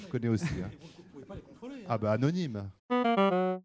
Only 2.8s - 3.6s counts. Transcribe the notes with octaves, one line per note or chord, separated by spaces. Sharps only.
B3
A#3
G3
F#3